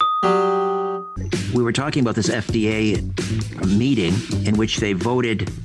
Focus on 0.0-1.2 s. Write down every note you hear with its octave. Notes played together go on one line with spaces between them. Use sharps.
D#6
F#3 G3